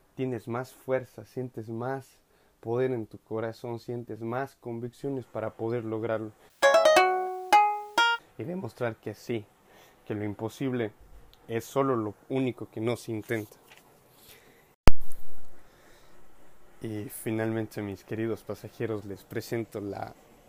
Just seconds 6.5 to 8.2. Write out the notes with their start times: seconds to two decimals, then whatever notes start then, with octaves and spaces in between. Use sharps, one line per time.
6.62 C#3 G#3 C#5
6.74 E5
6.85 D#5
6.96 F#4
7.52 G#4
7.98 A#4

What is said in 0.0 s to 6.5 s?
tienes más fuerza, sientes más poder en tu corazón, sientes más convicciones para poder lograrlo